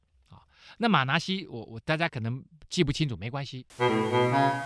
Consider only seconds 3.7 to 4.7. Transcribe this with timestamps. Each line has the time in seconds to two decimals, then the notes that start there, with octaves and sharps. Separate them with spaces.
3.80 B2
3.88 A2
4.10 B2
4.32 C#3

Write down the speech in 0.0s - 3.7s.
啊。那马拿西，我我大家可能记不清楚，没关系。